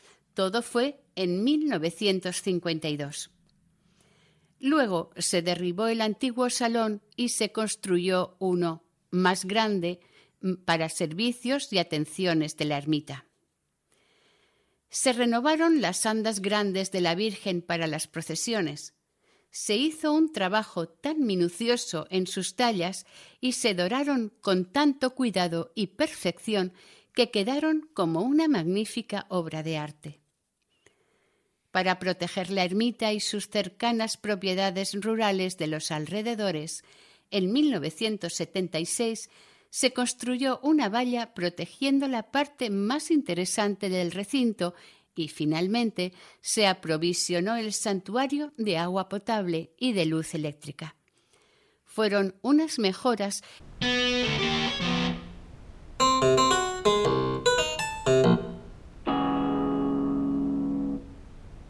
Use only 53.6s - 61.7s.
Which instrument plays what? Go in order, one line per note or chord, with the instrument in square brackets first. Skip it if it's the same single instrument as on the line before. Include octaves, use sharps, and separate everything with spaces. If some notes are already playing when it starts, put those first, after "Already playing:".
[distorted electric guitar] B3
D2 A3
A#3 G4
C#5
F3 B3
[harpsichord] C4
C3
C4
F#4
G#3
C2
B4
D#4
A5
C3
A#1
[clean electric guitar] C#2 C#3 E3 F#4 G#4